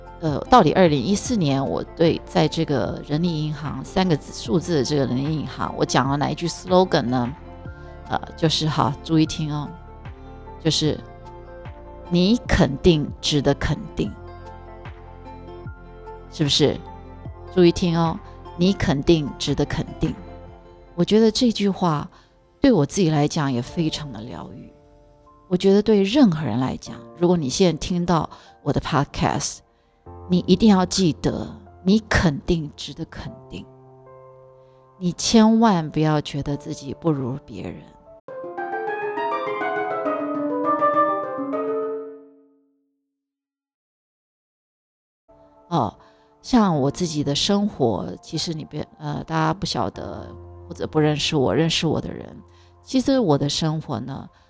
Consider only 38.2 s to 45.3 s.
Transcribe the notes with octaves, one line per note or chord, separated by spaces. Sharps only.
C5
F4
F4 G5
A4 G5
G#4 G#5
G#4 A5
E4 A#5
C5 D6
G#4 C6
E4 F#5
G#4 F#5
C5 E5
D4 D#5
D4
D4
B4
D#4 D5
D#4 D5
D#4 D5
G4
C5
C#4
A4 D#5
A4
A4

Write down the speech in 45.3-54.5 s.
哦。像我自己的生活，其实你别呃，大家不晓得或者不认识我，认识我的人。其实我的生活呢，